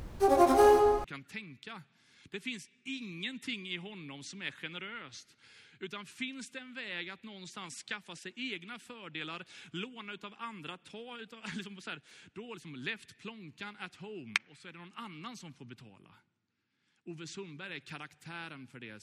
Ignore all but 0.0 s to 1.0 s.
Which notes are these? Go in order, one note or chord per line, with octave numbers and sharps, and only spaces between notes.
G4
C#4
F4
C4
G#4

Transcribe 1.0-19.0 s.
kan tänka. Det finns ingenting i honom som är generöst. Utan finns det en väg att någonstans skaffa sig egna fördelar, låna utav andra, ta utav, liksom så här, då liksom left plånkan at home och så är det någon annan som får betala. Ove Sundberg är karaktären för det.